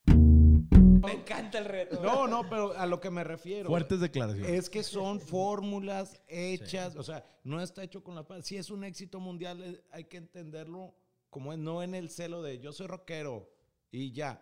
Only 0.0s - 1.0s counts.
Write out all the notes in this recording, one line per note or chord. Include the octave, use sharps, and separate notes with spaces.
F1 D#2
E1 F#3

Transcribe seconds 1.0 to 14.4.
Me encanta el reggaetón. No, no, pero a lo que me refiero. Fuertes declaraciones. Es que son fórmulas hechas, o sea, no está hecho con la paz. Si es un éxito mundial, eh, hay que entenderlo como es, no en el celo de yo soy rockero y ya.